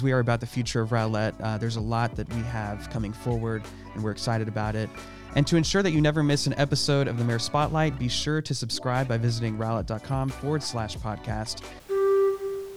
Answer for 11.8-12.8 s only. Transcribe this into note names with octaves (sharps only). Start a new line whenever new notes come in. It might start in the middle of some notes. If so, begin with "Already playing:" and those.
G4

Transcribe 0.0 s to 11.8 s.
we are about the future of Rowlett. Uh, there's a lot that we have coming forward, and we're excited about it. And to ensure that you never miss an episode of the Mayor Spotlight, be sure to subscribe by visiting rowlett.com forward slash podcast.